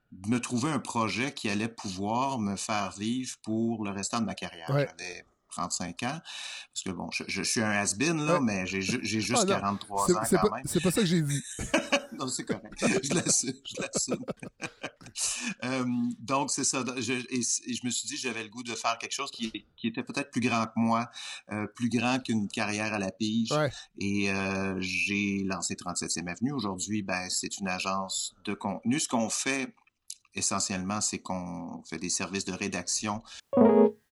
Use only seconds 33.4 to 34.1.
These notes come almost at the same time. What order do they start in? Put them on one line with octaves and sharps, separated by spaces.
C#5 B3 A3 A#4 G#4